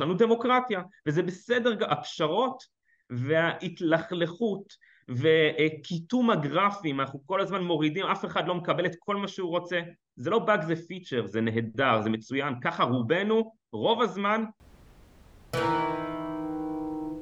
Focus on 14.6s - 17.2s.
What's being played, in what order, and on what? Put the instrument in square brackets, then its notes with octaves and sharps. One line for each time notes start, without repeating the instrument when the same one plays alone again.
[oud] D#3 E3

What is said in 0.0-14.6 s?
לנו דמוקרטיה, וזה בסדר, הפשרות וההתלכלכות וקיטום הגרפים, אנחנו כל הזמן מורידים, אף אחד לא מקבל את כל מה שהוא רוצה, זה לא באג זה פיצ'ר, זה נהדר, זה מצוין, ככה רובנו רוב הזמן